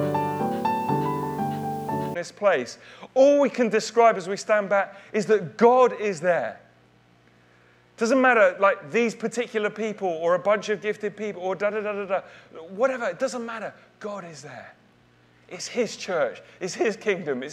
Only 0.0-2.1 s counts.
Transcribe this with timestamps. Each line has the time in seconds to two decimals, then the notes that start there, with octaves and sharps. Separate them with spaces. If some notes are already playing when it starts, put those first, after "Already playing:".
Already playing: G2 D3 F#3 D5
0.14 A5
0.40 A2 F#3 B3 G5
0.65 A5
0.89 E2 D3 G3 A5
1.05 B5
1.23 A5
1.38 G2 D3 A3 G5
1.63 G5
1.88 F#2 D3 F#3 A3 A5